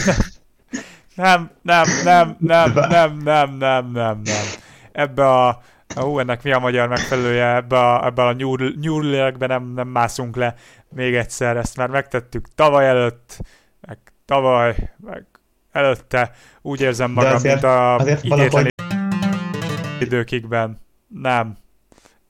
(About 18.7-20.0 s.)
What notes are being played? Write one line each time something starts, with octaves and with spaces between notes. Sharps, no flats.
F3
G3
F3
G3
F3
D3
E3
D3
E3
D3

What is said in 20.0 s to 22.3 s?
időkikben. Nem.